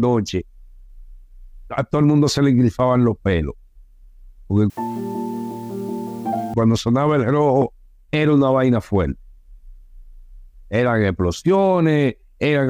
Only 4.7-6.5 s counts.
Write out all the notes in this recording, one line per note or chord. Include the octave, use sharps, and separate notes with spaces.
A#2 A5
G3
A#2
A#3
A#2
G3
A#2
A#3
A2 G5
F5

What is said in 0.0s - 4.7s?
noche, a todo el mundo se le grifaban los pelos. Porque